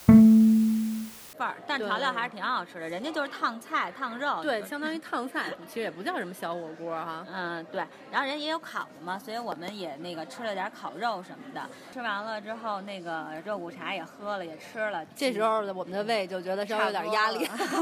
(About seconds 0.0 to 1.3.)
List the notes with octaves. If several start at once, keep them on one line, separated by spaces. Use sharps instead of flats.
A3